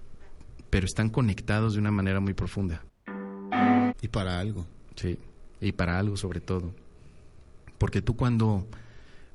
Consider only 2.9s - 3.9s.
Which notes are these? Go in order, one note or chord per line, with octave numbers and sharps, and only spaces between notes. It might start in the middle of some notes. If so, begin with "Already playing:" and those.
G2
B1 G#2 G#3 B3 C4 F#5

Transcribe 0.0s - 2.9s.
pero están conectados de una manera muy profunda.